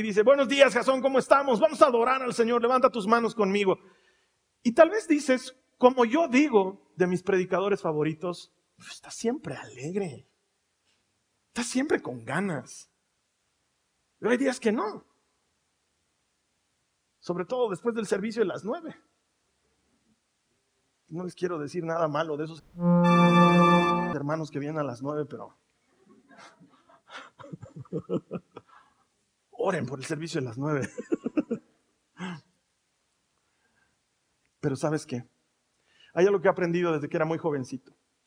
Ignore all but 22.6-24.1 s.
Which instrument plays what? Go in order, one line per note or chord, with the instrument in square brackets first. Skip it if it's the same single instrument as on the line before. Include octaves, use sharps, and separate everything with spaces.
[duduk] F3
[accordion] D#2 A5 D6